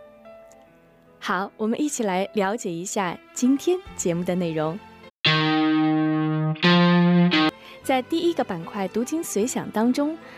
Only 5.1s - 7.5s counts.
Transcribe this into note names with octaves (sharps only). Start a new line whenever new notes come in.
D#3
F3
D#3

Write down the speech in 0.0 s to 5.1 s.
好，我们一起来了解一下今天节目的内容。